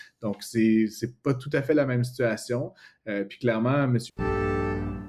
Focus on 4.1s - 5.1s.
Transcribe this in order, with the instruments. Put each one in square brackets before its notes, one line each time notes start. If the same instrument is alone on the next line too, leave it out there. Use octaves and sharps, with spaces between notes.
[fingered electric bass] A#1 G2 [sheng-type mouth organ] G4 A4 A5